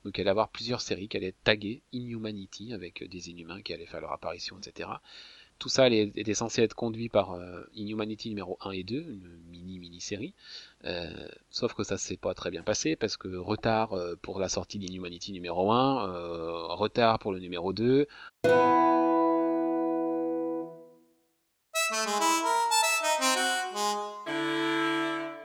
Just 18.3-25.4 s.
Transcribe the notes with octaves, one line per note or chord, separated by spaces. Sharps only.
E3 B3
E5
A3
G#3
E4
A#4
A5
E5
D#4
C4
F#4
G#3
D3 E4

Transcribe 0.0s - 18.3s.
Donc il allait avoir plusieurs séries qui allaient être taguées Inhumanity avec des Inhumains qui allaient faire leur apparition, etc. Tout ça était censé être conduit par euh, Inhumanity numéro 1 et 2, une mini-mini-série. Euh, sauf que ça s'est pas très bien passé parce que retard euh, pour la sortie d'Inhumanity numéro 1, euh, retard pour le numéro 2,